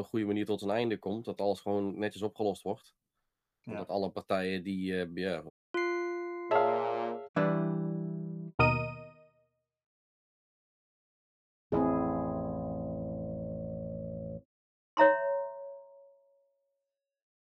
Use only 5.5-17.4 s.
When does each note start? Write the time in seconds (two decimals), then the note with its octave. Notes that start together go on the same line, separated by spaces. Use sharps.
5.74 F4 C7
6.51 A#2 G#4 C#5 E5 F5 A5
7.36 E3 G3 D4 E4 B4
8.59 D#2 B2 A#4 D#5 D#7
11.72 A1 F2 C4 E4 G#4
14.97 C#5 E5 A#5 C6